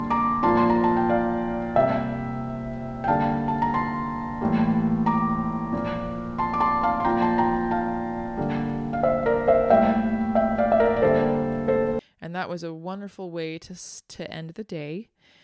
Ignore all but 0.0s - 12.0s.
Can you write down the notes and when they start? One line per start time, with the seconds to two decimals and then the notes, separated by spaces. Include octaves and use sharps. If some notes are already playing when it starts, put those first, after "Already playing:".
Already playing: D3 G3 A#3 A5 C6
0.10 A#5 D6
0.43 A#2 F3 A#3 A5 C6
0.57 C6
0.70 A#5
0.84 A5
0.97 G5
1.09 D5 F5
1.76 C3 G3 A#3 E5 G5
3.04 G5
3.08 D3 G3 A#3 F5 A5
3.48 A5
3.62 A#5
3.74 A5 C6
4.41 A2 E3 G3 A#3
5.06 A#5 D6
5.73 A#2 F3 A#3
6.38 A5 C6
6.53 D6
6.60 A5 C6
6.83 F5 A5
7.00 C6
7.05 A#2 F3 A#3 G5 A#5
7.21 A5 C6
7.38 G5 A#5
7.71 F5 A5
8.37 D3 G3 A#3
8.93 F5
9.03 C5 E5
9.26 A#4 D5
9.48 C5 E5
9.70 A2 G3 A#3 E5 G5
10.35 E5 G5
10.58 D5 F5
10.72 E5
10.80 A#4 D5
10.96 D5
11.02 D3 G3 A#3 A4 C5
11.68 A4 C5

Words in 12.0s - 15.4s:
And that was a wonderful way to to end the day.